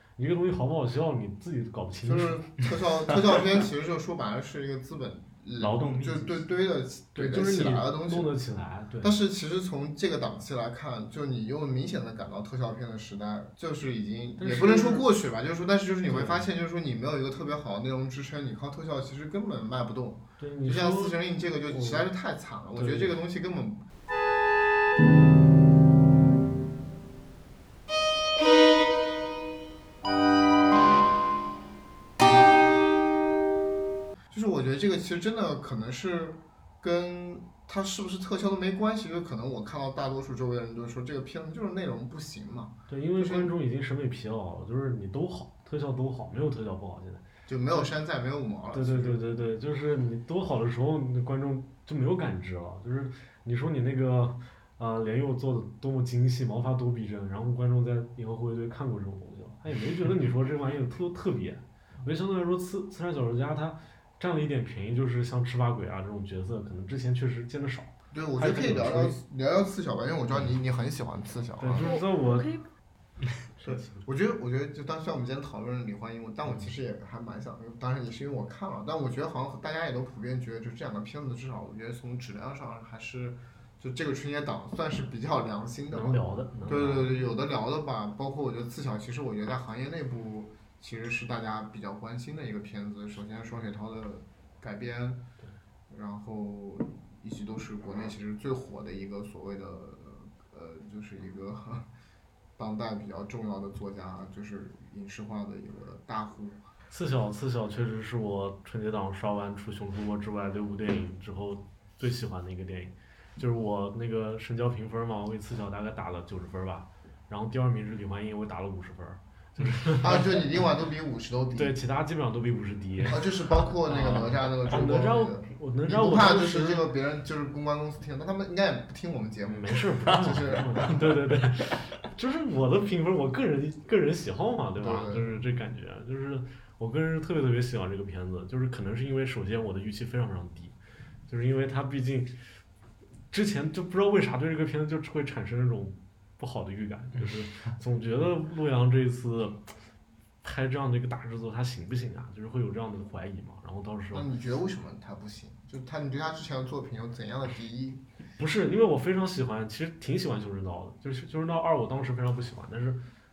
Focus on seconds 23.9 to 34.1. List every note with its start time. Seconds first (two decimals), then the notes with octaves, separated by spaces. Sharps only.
24.09 G#4 B4 A5
24.99 F#2 C3 D#3 G3 A#3
27.89 D#5
28.38 D#4 B4
30.05 G2 D#5 F#5 G5 B5
30.72 G#3 F4 C6
32.20 D#4 G4